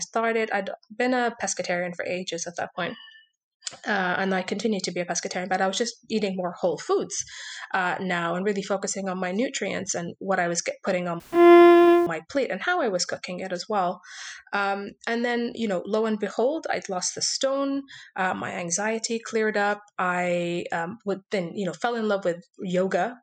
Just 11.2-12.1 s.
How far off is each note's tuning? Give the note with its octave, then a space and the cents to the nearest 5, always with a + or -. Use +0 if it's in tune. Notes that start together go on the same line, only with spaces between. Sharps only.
F4 -20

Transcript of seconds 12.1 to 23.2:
my plate and how I was cooking it as well. Um, and then, you know, lo and behold, I'd lost the stone. Uh, my anxiety cleared up. I um, would then, you know, fell in love with yoga.